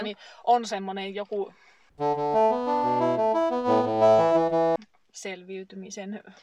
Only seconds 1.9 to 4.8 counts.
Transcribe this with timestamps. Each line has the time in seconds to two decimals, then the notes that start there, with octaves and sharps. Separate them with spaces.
2.00 D3
2.17 D3
2.33 A3
2.50 B3
2.67 D4
2.83 B2
3.00 E4
3.17 A3
3.33 E4
3.50 B3
3.67 A2
3.84 A2
4.01 E4
4.18 E3
4.34 E3
4.51 E3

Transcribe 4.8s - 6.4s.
selviytymisen...